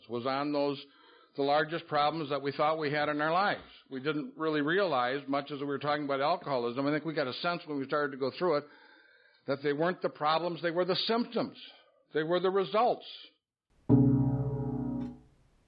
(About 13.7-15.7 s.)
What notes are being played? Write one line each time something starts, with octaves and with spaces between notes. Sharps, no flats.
B1 C#3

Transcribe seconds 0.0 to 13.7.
was on those the largest problems that we thought we had in our lives. We didn't really realize, much as we were talking about alcoholism, I think we got a sense when we started to go through it, that they weren't the problems, they were the symptoms. They were the results.